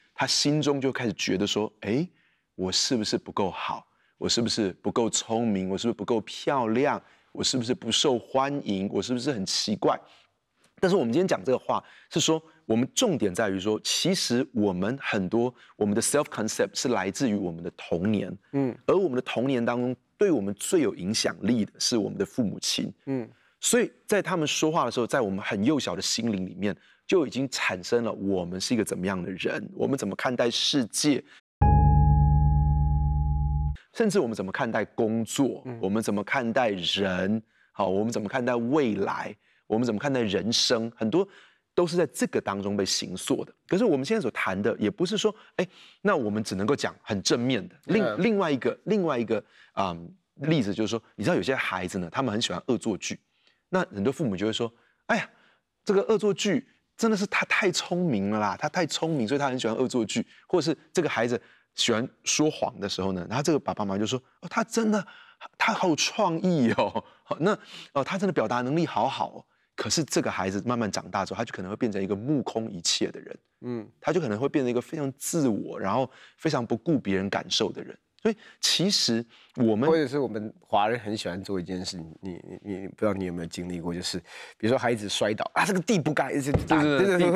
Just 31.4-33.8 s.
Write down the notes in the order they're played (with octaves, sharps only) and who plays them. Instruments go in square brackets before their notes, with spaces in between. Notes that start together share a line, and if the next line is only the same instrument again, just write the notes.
[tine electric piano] G1 C#2 D3 G#5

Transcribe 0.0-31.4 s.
他心中就开始觉得说：“哎，我是不是不够好？我是不是不够聪明？我是不是不够漂亮？我是不是不受欢迎？我是不是很奇怪？但是我们今天讲这个话，是说我们重点在于说，其实我们很多我们的 self concept 是来自于我们的童年，嗯，而我们的童年当中，对我们最有影响力的是我们的父母亲，嗯，所以在他们说话的时候，在我们很幼小的心灵里面，就已经产生了我们是一个怎么样的人，我们怎么看待世界，